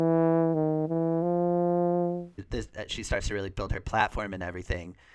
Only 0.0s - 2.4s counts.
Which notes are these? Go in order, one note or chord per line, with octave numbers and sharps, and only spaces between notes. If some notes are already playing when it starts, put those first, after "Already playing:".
Already playing: E3
D#3
E3
F3